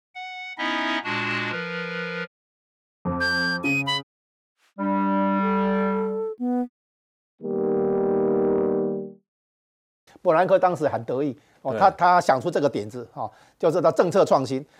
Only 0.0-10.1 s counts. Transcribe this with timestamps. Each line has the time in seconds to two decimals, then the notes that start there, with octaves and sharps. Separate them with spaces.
0.15 F#5
0.58 B3 C#4 D#4 E4 D#5 E5
1.04 A#2 G#3 D4 F#4 A5
1.51 F3 A#4 B4
3.05 F2
3.20 G6
3.64 C#3 D#7
3.87 B5
4.79 G3 D4
5.42 A4
6.39 B3
7.42 D#3 G3 A#3 B3 D#4 G4